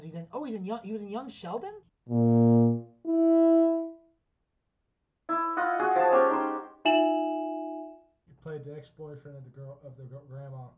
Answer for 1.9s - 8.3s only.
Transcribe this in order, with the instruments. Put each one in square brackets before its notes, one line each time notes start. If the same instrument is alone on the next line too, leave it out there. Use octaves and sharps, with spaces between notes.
[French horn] A#2
E4
[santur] E4
F4 D#5 F#5
F#4 G#4
F3 A5
G#3 C#4 G4 G5
D#4 C5
[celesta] D#4 F4 E5 G#5 E7 F#7